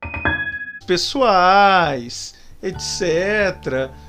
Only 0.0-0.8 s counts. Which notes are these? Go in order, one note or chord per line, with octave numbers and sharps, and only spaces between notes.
D#7
D#7
G#6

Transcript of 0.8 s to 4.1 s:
pessoais, etc.